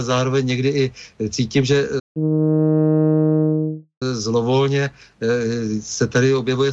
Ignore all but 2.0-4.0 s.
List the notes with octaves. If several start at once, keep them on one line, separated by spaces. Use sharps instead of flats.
D#3